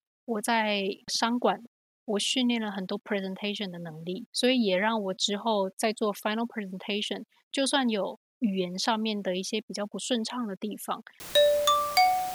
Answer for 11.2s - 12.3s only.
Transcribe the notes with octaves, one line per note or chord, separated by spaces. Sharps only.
D5
D6
F#5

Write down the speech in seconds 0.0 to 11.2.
我在商管，我训练了很多 presentation 的能力，所以也让我之后在做 final presentation，就算有语言上面的一些比较不顺畅的地方，